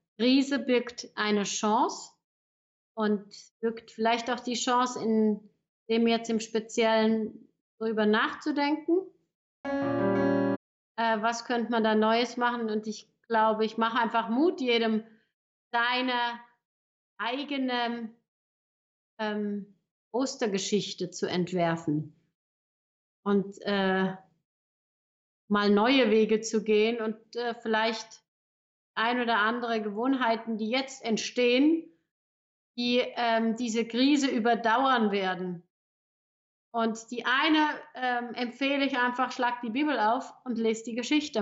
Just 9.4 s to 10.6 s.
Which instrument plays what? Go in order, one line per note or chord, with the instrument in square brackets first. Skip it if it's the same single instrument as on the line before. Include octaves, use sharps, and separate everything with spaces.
[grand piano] C#4
A#2
G3
C#4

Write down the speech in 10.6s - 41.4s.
äh, was könnte man da Neues machen. Und ich glaube, ich mache einfach Mut, jedem seine eigene ähm, Ostergeschichte zu entwerfen und äh, mal neue Wege zu gehen und äh, vielleicht ein oder andere Gewohnheiten, die jetzt entstehen, die ähm, diese Krise überdauern werden. Und die eine ähm, empfehle ich einfach, schlag die Bibel auf und lest die Geschichte